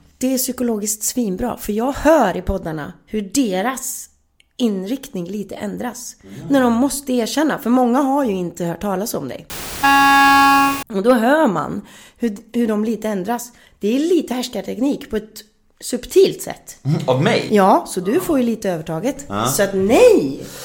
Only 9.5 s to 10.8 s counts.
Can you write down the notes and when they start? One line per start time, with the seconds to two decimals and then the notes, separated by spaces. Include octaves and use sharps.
9.84 C#4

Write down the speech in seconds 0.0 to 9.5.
Det är psykologiskt svinbra. För jag hör i poddarna hur deras inriktning lite ändras. När de måste erkänna. För många har ju inte hört talas om dig.